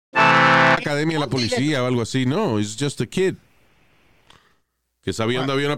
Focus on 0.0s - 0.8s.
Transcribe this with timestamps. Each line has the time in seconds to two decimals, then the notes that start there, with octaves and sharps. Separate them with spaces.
0.15 C3 E3 A3 C4 A5